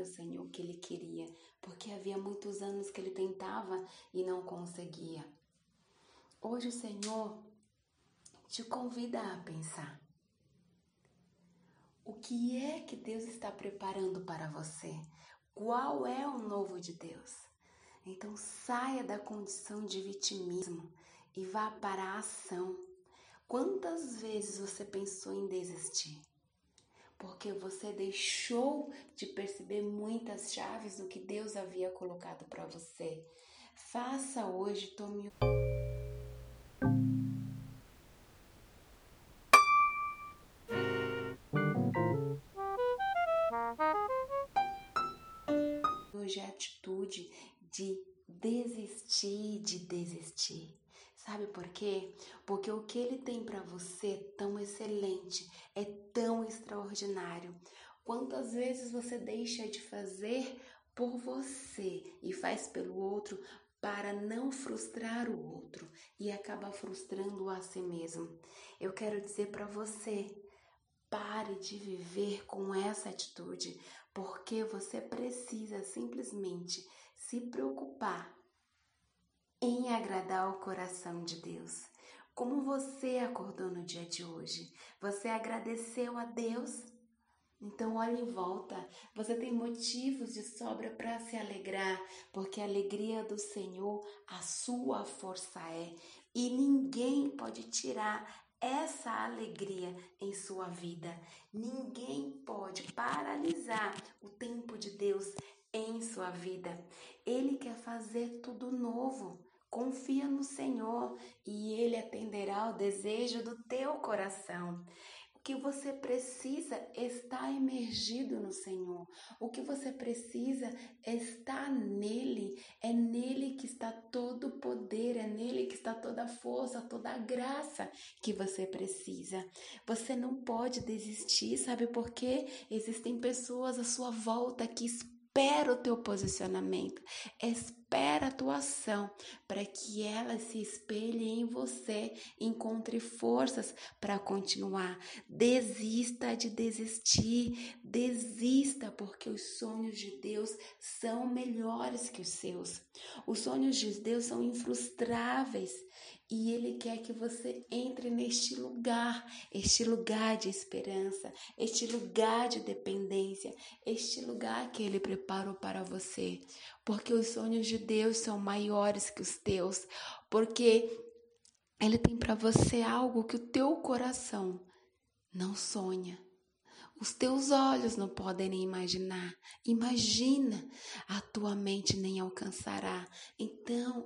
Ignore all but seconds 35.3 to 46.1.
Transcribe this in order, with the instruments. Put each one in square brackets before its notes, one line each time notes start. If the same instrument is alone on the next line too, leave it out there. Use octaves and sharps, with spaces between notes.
[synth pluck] A#1 B2 G#4 C5 D5 D7
A#2 D3 G3 C4
[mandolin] D6
[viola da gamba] G#2 C3 F#4 [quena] A#4
[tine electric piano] D3 D#3 G3 D6 F#6 C7
A2 C#3 F#3 A#3 B3
A2 D#3 F4 C5 A#5 B6
C#3 A4
[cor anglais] G4
B4
G5
F5
E5
A#3
D#4
G#4
C5
C#5
[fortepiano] G5
E6
D4
D#6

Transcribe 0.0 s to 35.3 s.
o Senhor o que ele queria, porque havia muitos anos que ele tentava e não conseguia. Hoje o Senhor te convida a pensar. O que é que Deus está preparando para você? Qual é o novo de Deus? Então saia da condição de vitimismo e vá para a ação. Quantas vezes você pensou em desistir? Porque você deixou de perceber muitas chaves do que Deus havia colocado para você. Faça hoje, tome